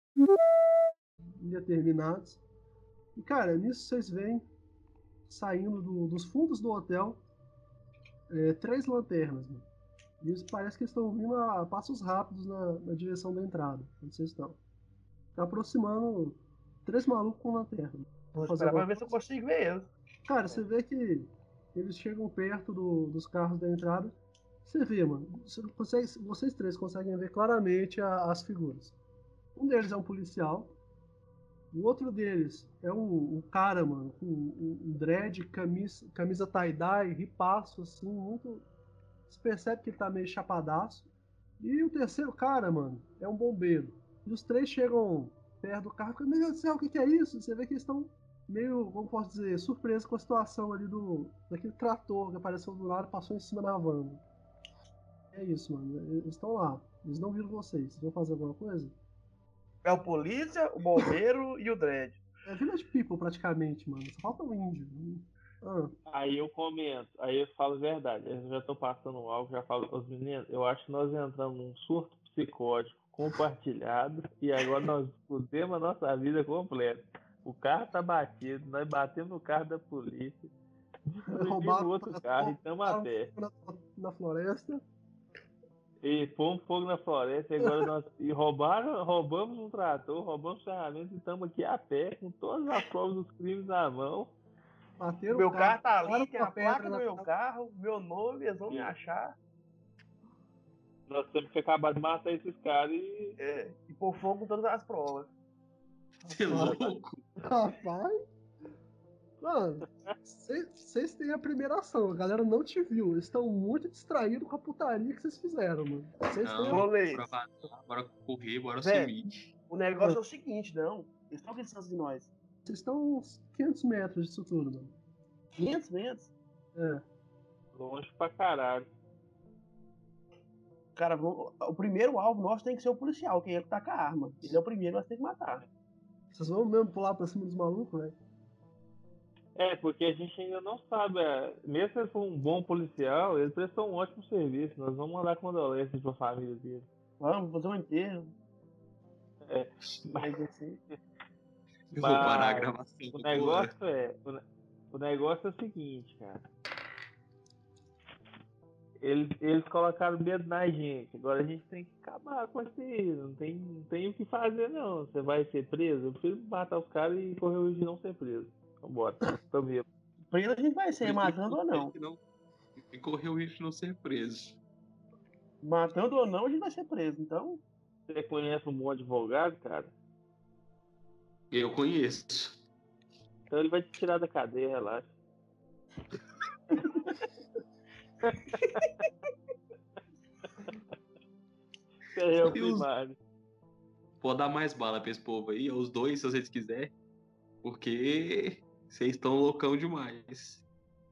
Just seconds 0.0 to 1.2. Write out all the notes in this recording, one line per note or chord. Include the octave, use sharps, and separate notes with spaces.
C#4
G4
E5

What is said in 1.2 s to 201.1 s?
indeterminados. E, cara, nisso vocês veem, saindo do- dos fundos do hotel, é, três lanternas, mano. E isso parece que estão vindo a passos rápidos na, na direção da entrada, onde vocês estão. Tá aproximando três malucos com lanterna. Vou esperar pra ver se eu consigo ver eles. Cara, você vê que eles chegam perto do- dos carros da entrada. Você vê, mano. Você consegue- vocês três conseguem ver claramente a- as figuras. Um deles é um policial. O outro deles é um, cara, mano, com um, dread, camisa, camisa tie-dye, ripaço, assim, muito. Você percebe que ele tá meio chapadaço. E o terceiro cara, mano, é um bombeiro. E os três chegam perto do carro e ficam, meu Deus do céu, o que, que é isso? Você vê que eles estão meio, como posso dizer, surpreso com a situação ali do daquele trator que apareceu do lado e passou em cima da van. É isso, mano. Eles estão lá. Eles não viram vocês. Vocês vão fazer alguma coisa? É o polícia, o bombeiro e o dread. É Village People praticamente, mano. Só falta o índio. Ah, Aí eu comento, aí eu falo a verdade. Eu já tô passando algo, já falo, os meninos, eu acho que nós entramos num surto psicótico compartilhado e agora nós fudemos a nossa vida completa. O carro tá batido, nós batemos no carro da polícia, destruímos Roubaram o outro carro e estamos a pé. na, na floresta. E pomos fogo na floresta, e agora nós e roubaram, roubamos um trator, roubamos ferramentas e estamos aqui a pé, com todas as provas dos crimes na mão. Bateram meu o carro tá ali, tem com a placa do meu carro, meu nome, eles vão me achar. Nós temos que acabar de matar esses caras e. É, e pôr fogo em todas as provas. Você é louco? Rapaz. Mano, vocês têm a primeira ação. A galera não te viu. Eles estão muito distraídos com a putaria que vocês fizeram, mano. Vocês Não. têm. Rolê. Bora bora correr, bora sumir. O negócio é o seguinte, não. Eles estão que distância de nós? Vocês estão uns 500 metros disso tudo, mano. 500 metros? É. Longe pra caralho. Cara, o primeiro alvo nosso tem que ser o policial, quem é que tá com a arma. Ele é o primeiro, nós temos que matar. Vocês vão mesmo pular pra cima dos malucos, velho? É, porque a gente ainda não sabe. é, mesmo se ele for um bom policial, ele prestou um ótimo serviço. Nós vamos mandar condolências pra família dele. Vamos fazer um enterro. É. Mas assim. Eu vou parar a gravação. O porra. negócio é. O, o negócio é o seguinte, cara. Eles, eles colocaram medo na gente. Agora a gente tem que acabar com isso. Não tem, não tem o que fazer, não. Você vai ser preso? Eu prefiro matar os caras e correr o risco de não ser preso. Vambora. Tô mesmo. Preso a gente vai ser, matando ou não. Tem que correr o risco de não ser preso. Matando ou não, a gente vai ser preso. Então, Você conhece um bom advogado, cara? Eu conheço. Então ele vai te tirar da cadeia, relaxa. É o E primário. Pode dar mais bala pra esse povo aí, os dois, se vocês quiserem. Porque vocês estão loucão demais.